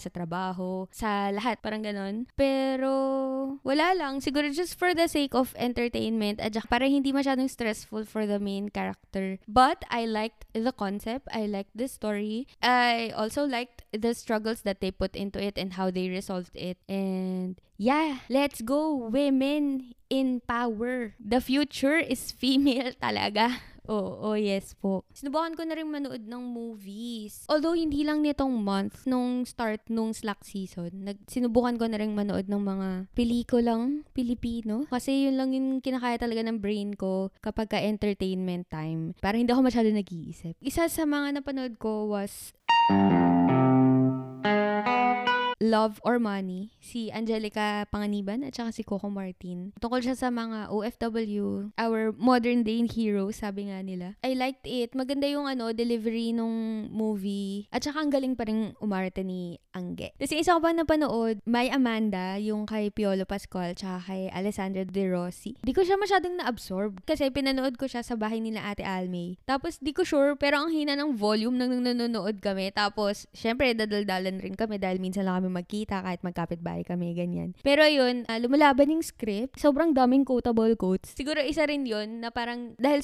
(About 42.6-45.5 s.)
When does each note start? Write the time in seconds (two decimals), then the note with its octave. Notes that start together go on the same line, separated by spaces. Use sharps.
42.69 A#5
42.90 G2
43.10 F2
43.49 C3
44.45 G#3
44.86 B3
45.27 B4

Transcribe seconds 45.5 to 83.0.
Love or Money, si Angelica Panganiban at saka si Coco Martin. Tungkol siya sa mga OFW, our modern day heroes, sabi nga nila. I liked it. Maganda yung ano, delivery nung movie. At saka ang galing pa rin umarte ni Angge. Kasi isa ko pa napanood, May Amanda, yung kay Piolo Pascual, tsaka kay Alessandra De Rossi. Di ko siya masyadong na-absorb. Kasi pinanood ko siya sa bahay nila Ate Almay. Tapos di ko sure, pero ang hina ng volume nang nanonood kami. Tapos, syempre, dadaldalan rin kami dahil minsan lang kami magkita kahit magkapit bahay kami, ganyan. Pero ayun, uh, lumalaban yung script. Sobrang daming quotable quotes. Siguro isa rin yun na parang dahil